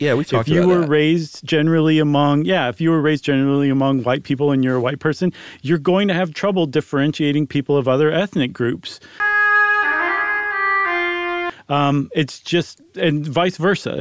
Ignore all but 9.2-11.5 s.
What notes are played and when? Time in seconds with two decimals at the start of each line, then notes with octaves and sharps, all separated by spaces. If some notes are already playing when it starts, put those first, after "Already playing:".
Already playing: G#4
9.84 D4
9.91 D#4
10.00 F4
10.08 G4
10.17 G#4
10.41 G#4
10.51 G4
10.86 F4